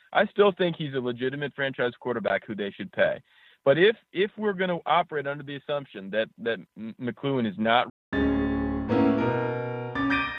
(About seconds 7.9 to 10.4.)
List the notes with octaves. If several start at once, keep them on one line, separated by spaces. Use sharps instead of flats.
D1 G#3 C#4 A6
A2 A#3 B3 C#4 E4
B2 A#4
C#4 D6 A6
D6 G6 A6 A#6 D7 D#7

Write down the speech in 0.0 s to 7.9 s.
I still think he's a legitimate franchise quarterback who they should pay. But if if we're going to operate under the assumption that that McCloughan is not